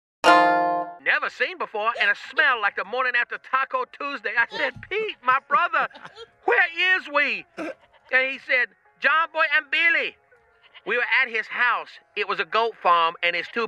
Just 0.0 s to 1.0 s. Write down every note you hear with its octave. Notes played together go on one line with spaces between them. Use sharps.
D#3 F3 F4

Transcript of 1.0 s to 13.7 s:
never seen before, and a smell like the morning after Taco Tuesday. I said, Pete, my brother, where is we? And he said, John Boy and Billy. We were at his house. It was a goat farm, and his two